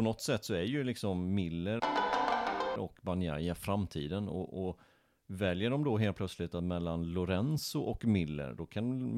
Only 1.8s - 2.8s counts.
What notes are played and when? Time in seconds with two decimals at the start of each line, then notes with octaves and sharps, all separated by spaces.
1.82 F#3 D4 E4
1.96 G#3 B4
2.13 D3 C4
2.28 A#3 C5 G5
2.47 G3 D#4
2.60 C5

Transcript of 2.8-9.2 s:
och Banjaya framtiden och, och väljer de då helt plötsligt att mellan Lorenzo och Miller, då kan